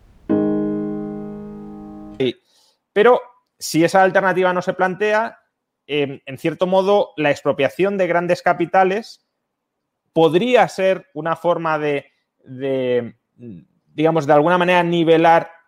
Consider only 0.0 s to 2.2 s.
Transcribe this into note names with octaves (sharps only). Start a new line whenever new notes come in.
D#3 G#3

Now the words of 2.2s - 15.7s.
y... pero si esa alternativa no se plantea, em, en cierto modo, la expropiación de grandes capitales podría ser una forma de, digamos, de alguna manera nivelar